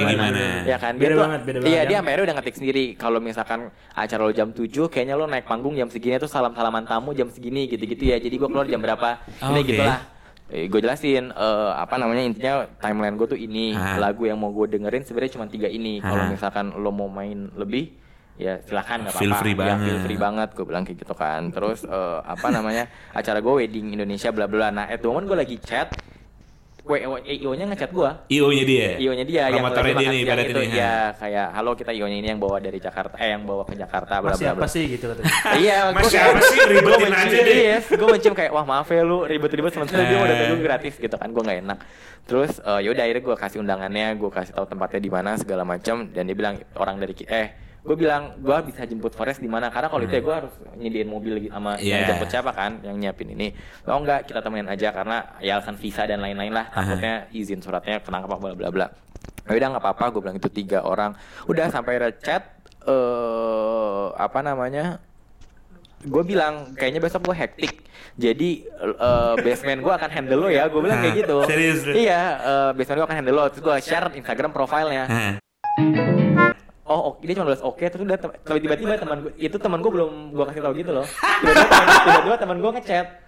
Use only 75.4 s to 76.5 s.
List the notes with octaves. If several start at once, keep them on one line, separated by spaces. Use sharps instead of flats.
G#5
C3 D#3 G#3 D#4
B2 A3 C#4 B4 E5
D3 F3 G3
G#2 D#3 A3
A#2 F4